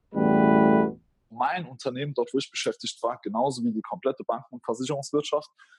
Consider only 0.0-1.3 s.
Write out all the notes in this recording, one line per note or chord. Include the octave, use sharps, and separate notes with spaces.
A1 E2 B2 G3 A3 B4